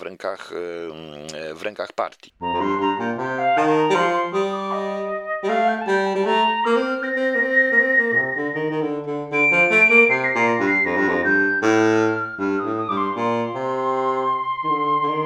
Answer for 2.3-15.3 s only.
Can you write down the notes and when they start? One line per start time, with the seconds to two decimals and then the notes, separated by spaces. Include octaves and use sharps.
2.41 F2 A#5
2.53 F2
2.60 G2 C6
2.80 G2 A#5
2.99 A#2 G5
3.18 C3 G5
3.38 F5
3.56 D#3 A5
3.76 A#5
3.90 G3
3.94 F3 C6
4.13 C6
4.33 G3 D#6
4.53 D6
4.71 D#5
5.43 G3
5.48 A3 F5
5.67 G5
5.80 A5
5.86 G3 G5
6.06 A5
6.15 G3
6.25 A3 A#5
6.64 A#3 F6
6.76 C4
7.02 C4 A#6
7.16 C4
7.35 A#3
7.41 C4
7.72 A#3
7.79 C4
7.98 A#3
8.12 A#2
8.16 C3
8.36 D3
8.55 D#3
8.70 D#3
8.81 D3
9.06 D3
9.31 D3 D7
9.51 F3
9.70 A3
9.90 A#3
10.09 C3 C7
10.24 A#6
10.27 C7
10.35 A#2
10.48 A#6
10.60 G2
10.66 C7
10.85 F2 A#6
10.97 G2
11.08 F2
11.24 G2 G6
11.62 A2 F6
12.39 G2 F6
12.59 D#6
12.64 A2
12.77 D#6
12.88 G2 D6
12.96 C6
13.15 A#2 C6
13.54 C3
14.64 D#3
14.69 D3
15.02 D3
15.08 D#3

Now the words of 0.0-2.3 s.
w rękach, w rękach partii